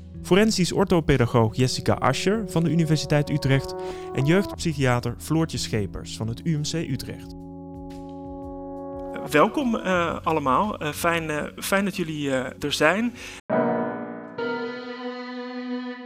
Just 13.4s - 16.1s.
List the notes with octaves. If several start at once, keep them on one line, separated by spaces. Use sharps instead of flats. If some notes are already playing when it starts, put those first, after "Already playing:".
A#1 A#3 B3
B3 A#4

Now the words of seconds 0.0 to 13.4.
forensisch orthopedagoog Jessica Ascher van de Universiteit Utrecht en jeugdpsychiater Floortje Schepers van het UMC Utrecht. Welkom uh, allemaal, uh, fijn, uh, fijn dat jullie er zijn.